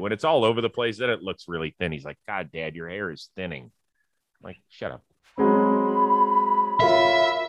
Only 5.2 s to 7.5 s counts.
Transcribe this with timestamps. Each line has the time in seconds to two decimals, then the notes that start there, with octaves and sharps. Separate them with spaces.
5.38 F#3 G#3 C4 B5
6.80 F4 A#4 C#5 E5